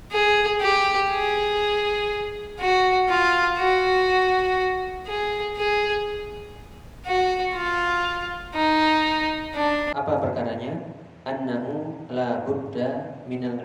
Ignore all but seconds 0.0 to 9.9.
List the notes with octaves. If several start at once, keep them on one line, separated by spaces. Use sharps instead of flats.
G#4
G4
G#4
F#4
F4
F#4
G#4
G#4
F#4
F4
D#4
D4